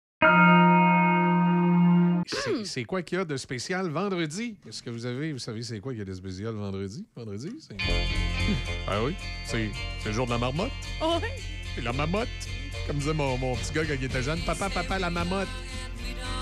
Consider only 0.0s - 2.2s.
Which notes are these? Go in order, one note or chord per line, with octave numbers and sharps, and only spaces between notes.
F3 D#4 F6